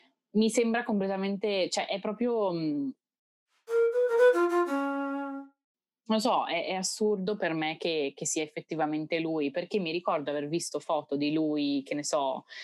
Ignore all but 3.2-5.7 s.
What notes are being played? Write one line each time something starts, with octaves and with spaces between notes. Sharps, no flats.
A#4
B4
A#4
B4
F4
F4
C#4